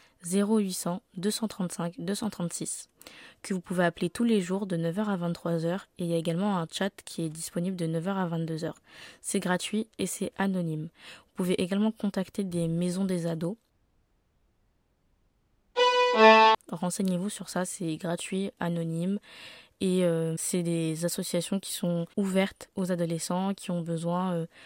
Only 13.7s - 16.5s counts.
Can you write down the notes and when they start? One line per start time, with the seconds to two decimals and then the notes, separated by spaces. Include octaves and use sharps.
15.77 B4
16.17 A3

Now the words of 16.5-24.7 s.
Renseignez-vous sur ça, c'est gratuit, anonyme et euh, c'est des associations qui sont ouvertes aux adolescents qui ont besoin euh,